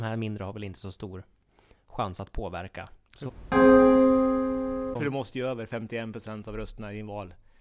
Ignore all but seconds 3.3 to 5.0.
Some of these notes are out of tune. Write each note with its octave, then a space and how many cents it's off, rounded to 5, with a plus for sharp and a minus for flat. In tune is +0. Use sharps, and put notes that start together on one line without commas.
C4 +5 G#4 +0 G5 +0